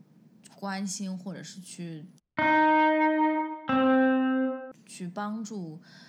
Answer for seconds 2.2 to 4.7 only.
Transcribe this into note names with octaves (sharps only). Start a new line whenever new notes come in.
D#4
C4